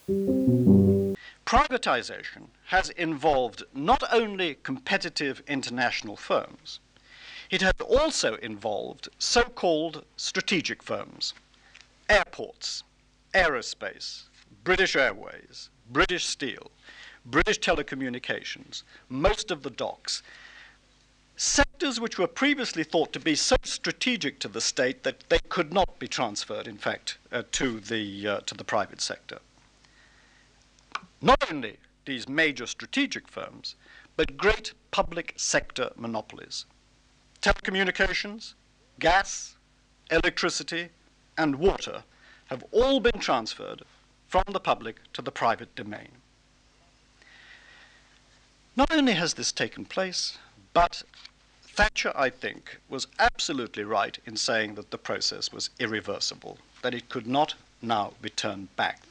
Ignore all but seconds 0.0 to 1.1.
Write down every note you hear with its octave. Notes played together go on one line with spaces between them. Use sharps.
G3
C4
B2
G2
G3